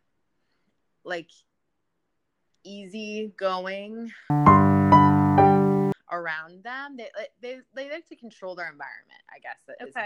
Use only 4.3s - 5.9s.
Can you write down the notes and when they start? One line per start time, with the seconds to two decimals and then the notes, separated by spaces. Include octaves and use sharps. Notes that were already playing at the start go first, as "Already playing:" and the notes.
Already playing: D3
4.46 G2 C6
4.92 D3 B5
5.38 G3 G5